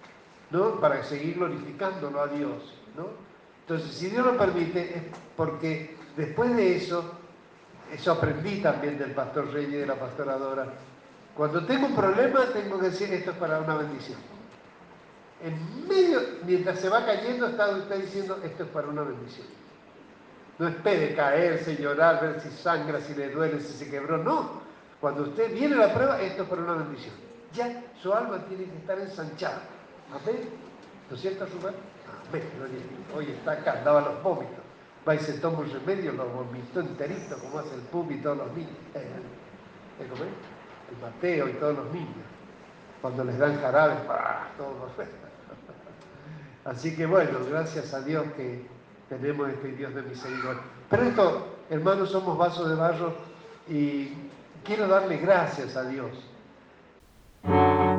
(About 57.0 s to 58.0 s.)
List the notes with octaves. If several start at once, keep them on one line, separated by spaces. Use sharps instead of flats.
F#2 D3 F#3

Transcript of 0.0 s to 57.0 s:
¿no? Para seguir glorificándolo a Dios, ¿no? Entonces, si Dios lo permite, es porque después de eso, eso aprendí también del pastor Reyes y de la pastora Dora, cuando tengo un problema tengo que decir esto es para una bendición. En medio, mientras se va cayendo, está usted diciendo esto es para una bendición. No espere caerse, llorar, ver si sangra, si le duele, si se quebró. No. Cuando usted viene a la prueba, esto es para una bendición. Ya su alma tiene que estar ensanchada. Amén. ¿No es cierto, Rubén? Amén. Hoy está acá, daba los vómitos. Va y se toma un remedio, lo vomitó enterito, como hace el pub y todos los niños. Eh, ¿eh, el Mateo y todos los niños. Cuando les dan jarabe, ¡pah! todos los Así que bueno, gracias a Dios que tenemos este Dios de misericordia. Pero esto, hermanos, somos vasos de barro y quiero darle gracias a Dios